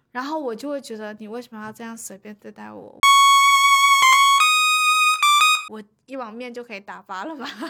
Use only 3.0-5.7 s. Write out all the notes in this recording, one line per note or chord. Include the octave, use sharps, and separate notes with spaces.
C#6
C6
C#6
D#6
D6
D#6